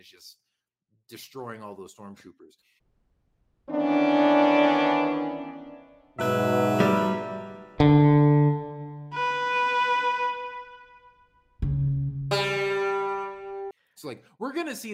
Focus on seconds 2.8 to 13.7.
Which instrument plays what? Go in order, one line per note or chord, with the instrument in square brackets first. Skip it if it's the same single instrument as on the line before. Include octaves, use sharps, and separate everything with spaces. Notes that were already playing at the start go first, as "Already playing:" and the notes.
[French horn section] D#3 E3 B3 C#4 D4
[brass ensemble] G#2 B2 [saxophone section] F#3 B4 E5
[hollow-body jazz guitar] G3
[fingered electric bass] D3
[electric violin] B4
[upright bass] C#3
[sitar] G3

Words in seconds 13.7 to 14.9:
So like we're gonna see